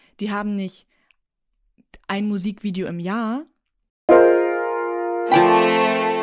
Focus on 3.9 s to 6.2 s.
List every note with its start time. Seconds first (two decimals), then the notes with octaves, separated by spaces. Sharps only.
4.09 F4 G#4 A#4 C5 D#5
5.32 F3 A3 C4 D5 G5 G#5 B5